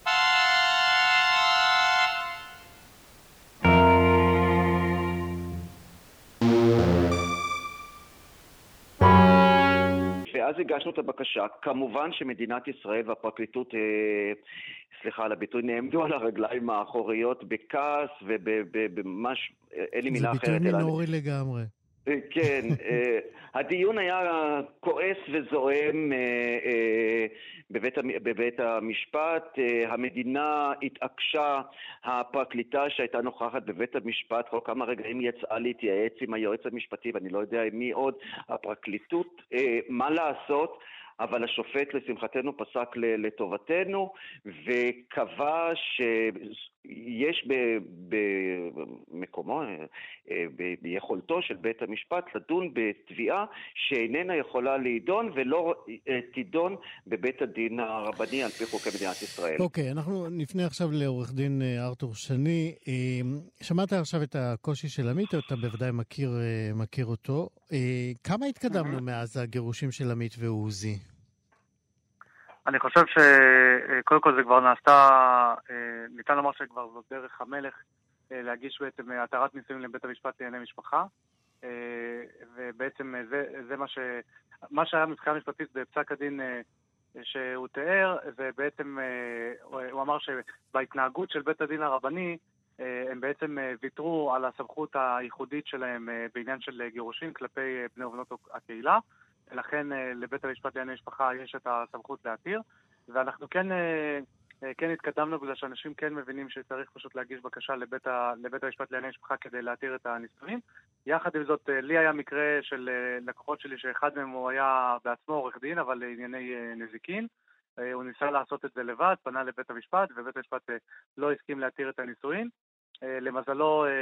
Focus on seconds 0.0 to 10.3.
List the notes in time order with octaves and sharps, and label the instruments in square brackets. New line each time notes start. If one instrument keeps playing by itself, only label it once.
[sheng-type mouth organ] F5 F#5 A5 C6 E6
[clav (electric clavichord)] F2 E5 [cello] F3 [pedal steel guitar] A#4
[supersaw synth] A#2
F2
D6
[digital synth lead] F#2 [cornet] C#4 [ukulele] G4 B5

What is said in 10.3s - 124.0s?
ואז הגשנו את הבקשה. כמובן שמדינת ישראל והפרקליטות, סליחה על הביטוי, נעמדו על הרגליים האחוריות בכעס ובממש, אין לי מילה אחרת. זה ביטוי מינורי לגמרי. כן, אה, הדיון היה כועס וזועם אה, אה, בבית, בבית המשפט. המדינה התעקשה, הפרקליטה שהייתה נוכחת בבית המשפט, כל כמה רגעים יצאה להתייעץ עם היועץ המשפטי, ואני לא יודע מי עוד, הפרקליטות, מה לעשות. אבל השופט לשמחתנו פסק לטובתנו וקבע שיש במקומו, אה, ביכולתו של בית המשפט לדון בתביעה שאיננה יכולה להידון ולא אה, תידון בבית הדין הרבני על פי חוקי מדינת ישראל. אוקיי, okay, אנחנו נפנה עכשיו לעורך דין אה, ארתור שני. שמעת עכשיו את הקושי של עמית, אתה בוודאי מכיר, מכיר אותו. כמה התקדמנו מאז הגירושים של עמית ועוזי? אני חושב שקודם כל זה כבר נעשתה, אה, ניתן לומר שכבר זאת דרך המלך אה, להגיש בעצם התרת נישואים לבית המשפט לענייני משפחה. אה, ובעצם זה, זה מה ש... מה שהיה מבחינה משפטית בפסק הדין שהוא תיאר, זה בעצם, הוא אמר שבהתנהגות של בית הדין הרבני, הם בעצם ויתרו על הסמכות הייחודית שלהם בעניין של גירושין כלפי בני ובנות הקהילה. לכן לבית המשפט לענייני משפחה יש את הסמכות להתיר. ואנחנו כן, כן התקדמנו בגלל שאנשים כן מבינים שצריך פשוט להגיש בקשה לבית, ה, לבית המשפט לענייני משפחה כדי להתיר את הנישואים. יחד עם זאת, לי היה מקרה של לקוחות שלי שאחד מהם הוא היה בעצמו עורך דין, אבל לענייני נזיקין. הוא ניסה לעשות את זה לבד, פנה לבית המשפט, ובית המשפט לא הסכים להתיר את הנישואין. למזלו,